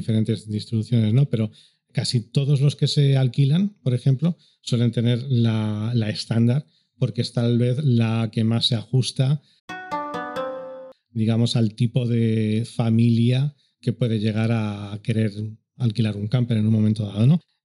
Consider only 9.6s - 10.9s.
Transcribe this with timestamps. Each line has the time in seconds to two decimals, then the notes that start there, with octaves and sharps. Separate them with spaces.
9.69 F#4
9.91 D4
10.14 B3
10.36 C4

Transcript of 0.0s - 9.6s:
diferentes distribuciones, ¿no? Pero casi todos los que se alquilan, por ejemplo, suelen tener la, la estándar, porque es tal vez la que más se ajusta,